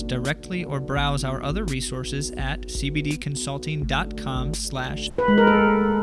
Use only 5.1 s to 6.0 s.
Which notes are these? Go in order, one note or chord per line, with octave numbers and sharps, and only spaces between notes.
B4
G#3
A#4
A4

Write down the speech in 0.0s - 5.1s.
directly or browse our other resources at cbdconsulting.com slash